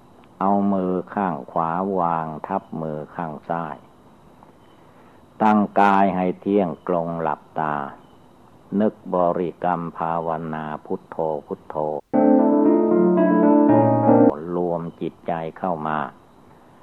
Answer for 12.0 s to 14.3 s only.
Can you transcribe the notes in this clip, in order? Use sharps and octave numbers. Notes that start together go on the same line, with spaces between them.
A3 C4 D4
D4 E4
A3
D#4 F4
F#3 D#4 F4
D4 E4
A3
D4 E4
A#2 C#4 D#4
C#4
A#3 C4 D4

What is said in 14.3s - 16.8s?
รวมจิตใจเข้ามา